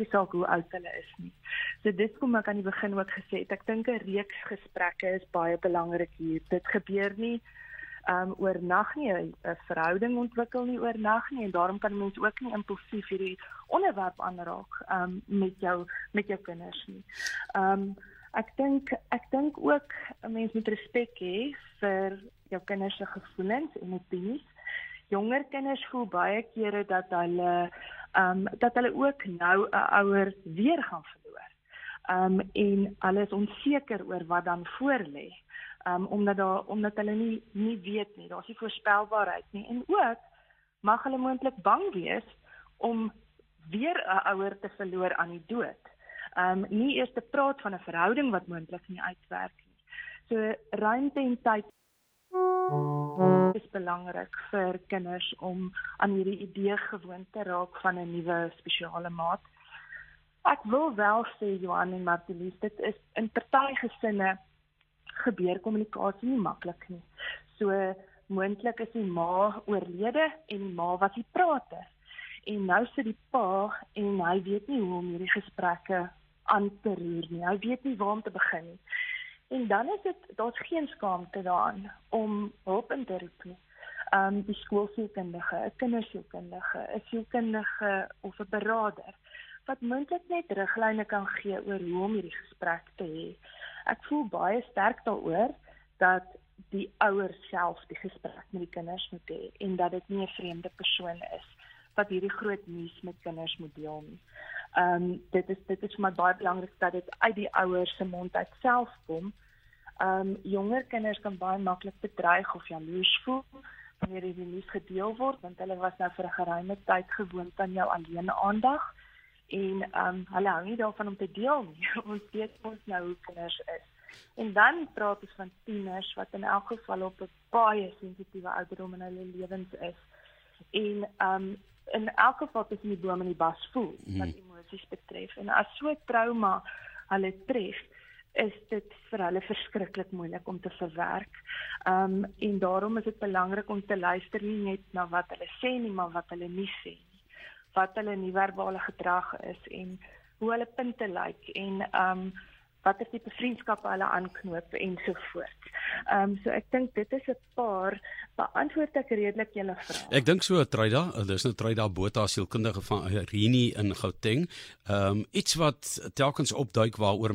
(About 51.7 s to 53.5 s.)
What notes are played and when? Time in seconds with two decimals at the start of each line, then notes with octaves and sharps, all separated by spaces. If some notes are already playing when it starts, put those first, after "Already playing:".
52.34 F#4
52.70 D3
53.19 D3 F#3